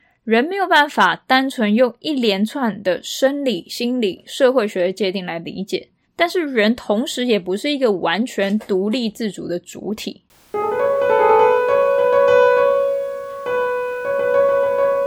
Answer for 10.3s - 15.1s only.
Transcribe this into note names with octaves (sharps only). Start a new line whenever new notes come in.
G#4
A4
B4
C#5
B4
A4
G#4
A4
B4
C#5
B4
C#5
B4
C#5
B4
C#5
B4
C#5
B4
B4
C#5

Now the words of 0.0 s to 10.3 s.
人没有办法单纯用一连串的生理、心理、社会学的界定来理解，但是人同时也不是一个完全独立自主的主体。